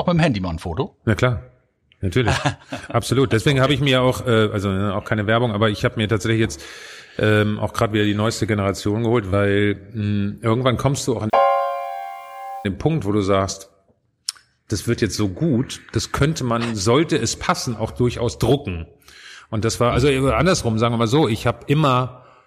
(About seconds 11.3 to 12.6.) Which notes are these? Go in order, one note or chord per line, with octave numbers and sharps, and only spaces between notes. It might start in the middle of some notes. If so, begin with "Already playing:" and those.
C#5 F5 G5 C6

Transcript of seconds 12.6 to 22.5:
den Punkt, wo du sagst, das wird jetzt so gut, das könnte man, sollte es passen, auch durchaus drucken. Und das war, also andersrum, sagen wir mal so, ich habe immer